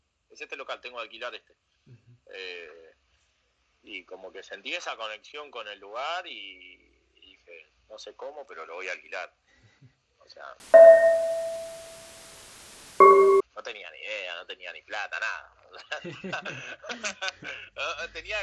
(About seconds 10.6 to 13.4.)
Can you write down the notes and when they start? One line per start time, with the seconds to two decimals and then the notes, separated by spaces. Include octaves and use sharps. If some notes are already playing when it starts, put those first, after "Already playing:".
10.74 E5
13.00 G4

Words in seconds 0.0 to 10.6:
es este local, tengo que alquilar este. Eh, y como que sentí esa conexión con el lugar y dije, no sé cómo, pero lo voy a alquilar. O sea,